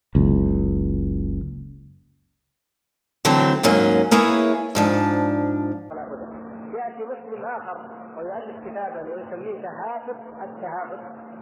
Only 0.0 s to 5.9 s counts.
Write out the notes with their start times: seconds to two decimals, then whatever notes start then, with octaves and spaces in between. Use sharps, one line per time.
0.15 F#1 C#2
3.25 D3 E3 F#3 A3 C4
3.63 D#2 G#2 F#3 A#3 C#4
4.11 A#3 B3 E4 G#4 C#5
4.75 G#2 F3 D4